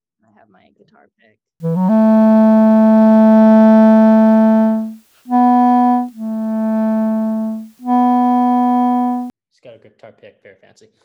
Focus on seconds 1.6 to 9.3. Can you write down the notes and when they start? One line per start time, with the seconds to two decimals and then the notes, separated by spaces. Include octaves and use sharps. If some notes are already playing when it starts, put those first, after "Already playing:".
1.62 E3
1.76 F#3
1.89 A3
5.28 B3
6.13 A3
7.82 B3